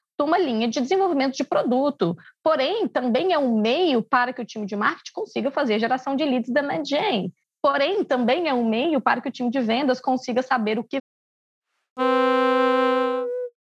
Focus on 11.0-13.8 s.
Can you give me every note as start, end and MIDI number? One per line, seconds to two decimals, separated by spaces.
11.99 13.21 60
11.99 13.45 71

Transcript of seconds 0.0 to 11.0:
uma linha de desenvolvimento de produto. Porém, também é um meio para que o time de marketing consiga fazer a geração de leads da gen. Porém, também é um meio para que o time de vendas consiga saber o que